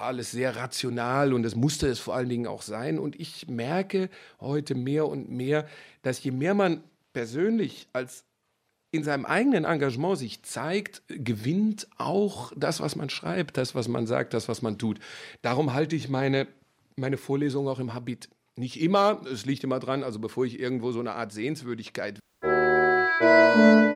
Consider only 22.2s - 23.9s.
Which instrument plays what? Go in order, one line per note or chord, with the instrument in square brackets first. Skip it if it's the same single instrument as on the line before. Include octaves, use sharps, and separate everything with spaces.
[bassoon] D#2 [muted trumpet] E4 [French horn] F#4
[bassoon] A#2 [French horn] E4 [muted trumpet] B4
[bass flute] A3 [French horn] D4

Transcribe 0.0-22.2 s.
alles sehr rational und es musste es vor allen Dingen auch sein. Und ich merke heute mehr und mehr, dass je mehr man persönlich als in seinem eigenen Engagement sich zeigt, gewinnt auch das, was man schreibt, das, was man sagt, das, was man tut. Darum halte ich meine, meine Vorlesung auch im Habit. Nicht immer, es liegt immer dran, also bevor ich irgendwo so eine Art Sehenswürdigkeit